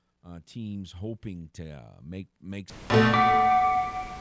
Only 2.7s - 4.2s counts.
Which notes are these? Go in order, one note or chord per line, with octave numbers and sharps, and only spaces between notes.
A#1 B2 A3
F#5 D6 B6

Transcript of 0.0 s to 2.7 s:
uh, teams hoping to uh, make make